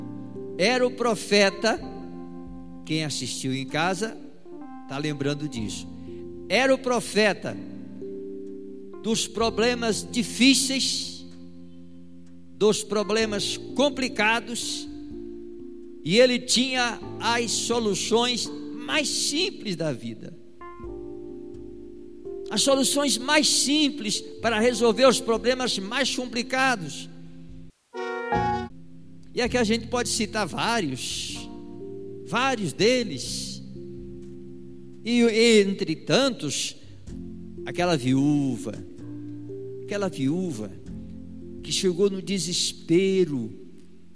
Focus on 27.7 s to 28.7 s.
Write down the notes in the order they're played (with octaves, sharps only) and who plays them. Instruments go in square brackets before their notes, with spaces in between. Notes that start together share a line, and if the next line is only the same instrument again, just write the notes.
[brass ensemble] B3 A#4 [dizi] F#4
[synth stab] A#1 F2 A#3 [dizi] F#4 [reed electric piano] G#5